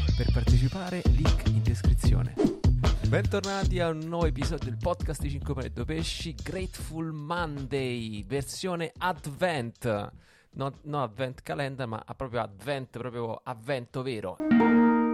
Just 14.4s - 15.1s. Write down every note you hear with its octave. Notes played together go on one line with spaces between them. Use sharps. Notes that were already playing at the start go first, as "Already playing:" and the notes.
Already playing: D#4
A#3
A#4